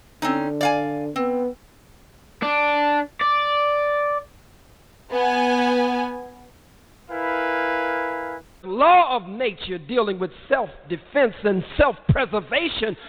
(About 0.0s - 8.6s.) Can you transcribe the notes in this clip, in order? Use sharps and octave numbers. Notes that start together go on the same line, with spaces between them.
D3 C4 C#4 D#4
D5 F5 G#5
B3 C4
D4
D5
B3 G#5
E4 A#4 B4 F5 G#5